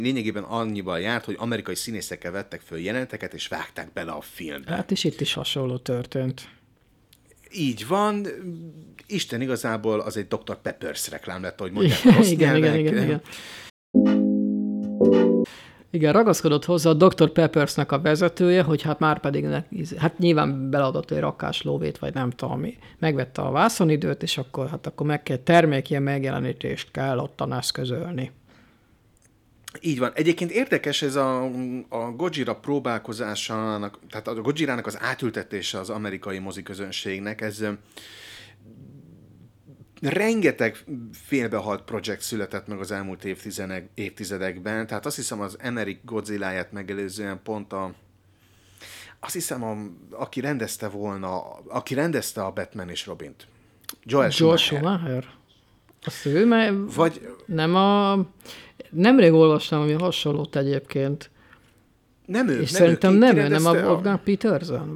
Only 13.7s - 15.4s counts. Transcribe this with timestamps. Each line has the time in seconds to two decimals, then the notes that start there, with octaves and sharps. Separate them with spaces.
13.94 G#3 C4 D#4
15.01 F#3 A#3 D4 G4 B4